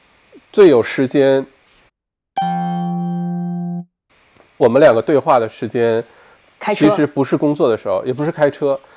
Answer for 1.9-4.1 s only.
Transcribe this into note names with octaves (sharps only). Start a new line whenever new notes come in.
F3 G5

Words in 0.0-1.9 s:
最有时间，